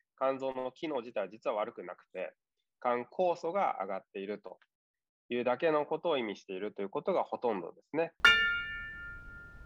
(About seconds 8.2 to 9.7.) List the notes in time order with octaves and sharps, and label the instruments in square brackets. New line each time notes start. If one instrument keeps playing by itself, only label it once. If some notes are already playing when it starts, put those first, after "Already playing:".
[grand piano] F6 A6 C#7 D7 F7